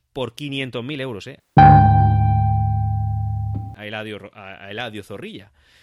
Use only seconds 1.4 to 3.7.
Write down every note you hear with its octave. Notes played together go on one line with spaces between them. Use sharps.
D2 G#2 G5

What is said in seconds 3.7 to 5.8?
A Eladio, a Eladio Zorrilla.